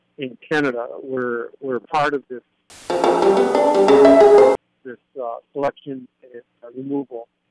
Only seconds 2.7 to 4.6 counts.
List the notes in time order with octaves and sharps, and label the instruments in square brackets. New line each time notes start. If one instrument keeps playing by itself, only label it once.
[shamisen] F3
F3
G3
B3
D4
G3
C#3
E5
G#4
C5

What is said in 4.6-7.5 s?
this uh, selection and uh, removal.